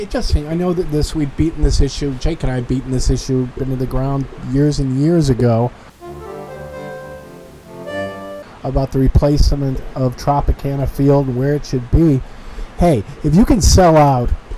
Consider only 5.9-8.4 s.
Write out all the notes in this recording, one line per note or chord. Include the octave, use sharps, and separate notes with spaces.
D2 F4
A4
D3 G3 G4
D2 C5
D3 G3 C5
D2
C3 F3 A3
D2
C3 F3 A3
G2 D5
G3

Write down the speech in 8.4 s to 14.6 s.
about the replacement of Tropicana Field and where it should be. Hey, if you can sell out